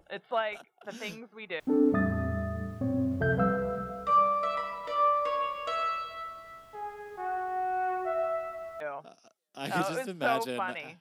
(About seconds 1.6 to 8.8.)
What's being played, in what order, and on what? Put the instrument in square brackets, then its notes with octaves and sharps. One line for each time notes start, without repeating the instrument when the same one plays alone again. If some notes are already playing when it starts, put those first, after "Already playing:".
[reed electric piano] C4 D4 A4
E2 A2 G3 E5 D#6 A6
F#2 A#2 C4 C#5
C#2 C3 F3 A4 E5 G6
C2 G3 B4 F5 E6
[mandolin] D5
E5
B5
D5
C#5
E5
[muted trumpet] G#4
F#4
E5